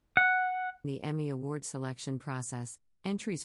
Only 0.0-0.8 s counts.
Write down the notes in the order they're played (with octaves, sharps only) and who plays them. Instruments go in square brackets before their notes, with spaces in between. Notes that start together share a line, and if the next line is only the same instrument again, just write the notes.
[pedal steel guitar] F#5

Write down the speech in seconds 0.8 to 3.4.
the Emmy Award selection process, entries